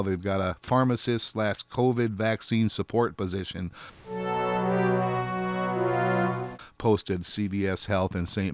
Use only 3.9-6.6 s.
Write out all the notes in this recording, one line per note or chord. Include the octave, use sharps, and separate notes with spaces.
B2 F#3 A4
G4
F#4
B2 F#3
F4